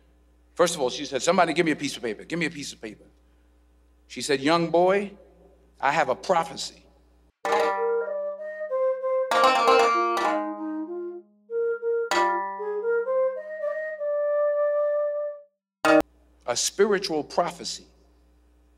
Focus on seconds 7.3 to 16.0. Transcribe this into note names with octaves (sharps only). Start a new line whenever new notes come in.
G3 A#4
G#3
G3
A#4
D#5
D5
D#5
C5
C5
A#3 C5
C4
A#3
C4 A#4
A#3
F4
G3
G#3 D#4
D#4
F4
A#4
A#4
G3 F4
G#4
A#4
C5
D#5
D5
D#5
D5
D#3 D5